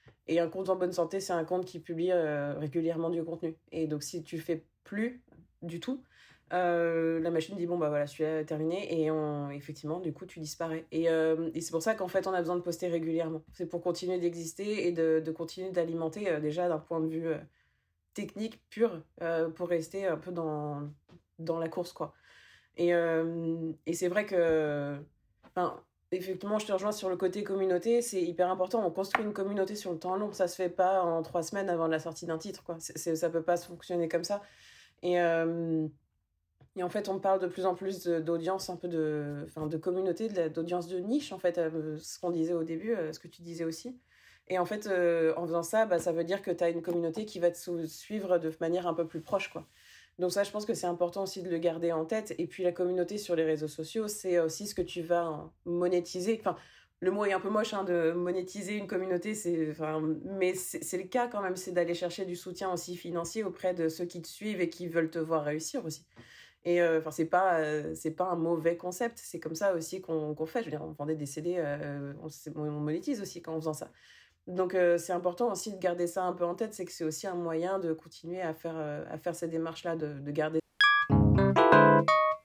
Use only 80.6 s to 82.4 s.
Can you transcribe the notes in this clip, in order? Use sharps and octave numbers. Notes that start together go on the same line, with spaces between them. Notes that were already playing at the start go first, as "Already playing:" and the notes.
D6 G#6
D#2 G#2 C#3
C3 G3
E4 F4 G4 A4 B4
D3 G#3 E4 G#4 B4 C5
D#5 C#6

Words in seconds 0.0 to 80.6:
Et un compte en bonne santé, c'est un compte qui publie euh, régulièrement du contenu. Et donc, si tu fais plus du tout, euh, la machine dit bon, bah voilà, celui-là est terminé. Et effectivement, du coup, tu disparais. Et, euh, et c'est pour ça qu'en fait, on a besoin de poster régulièrement. C'est pour continuer d'exister et de, continuer d'alimenter, déjà d'un point de vue technique pur, pour rester un peu dans, dans la course, quoi. Et, et c'est vrai que. Effectivement, je te rejoins sur le côté communauté. C'est hyper important. On construit une communauté sur le temps long. Ça se fait pas en trois semaines avant la sortie d'un titre. Quoi. C'est, ça peut pas fonctionner comme ça. Et, euh, et en fait, on parle de plus en plus d'audience, un peu de, de communauté, d'audience de niche, en fait, euh, ce qu'on disait au début, euh, ce que tu disais aussi. Et en fait, en faisant ça, bah, ça veut dire que tu as une communauté qui va te suivre de manière un peu plus proche. quoi. Donc ça, je pense que c'est important aussi de le garder en tête. Et puis la communauté sur les réseaux sociaux, c'est aussi ce que tu vas monétiser. Enfin, le mot est un peu moche hein, de monétiser une communauté, c'est, enfin, mais c'est le cas quand même, c'est d'aller chercher du soutien aussi financier auprès de ceux qui te suivent et qui veulent te voir réussir aussi. Et euh, enfin, c'est pas euh, c'est pas un mauvais concept, c'est comme ça aussi qu'on fait. Je veux dire, on vendait des CD, euh, on, on monétise aussi quand on faisant ça. Donc euh, c'est important aussi de garder ça un peu en tête, c'est que c'est aussi un moyen de continuer à faire, euh, à faire ces démarches-là, de, de, garder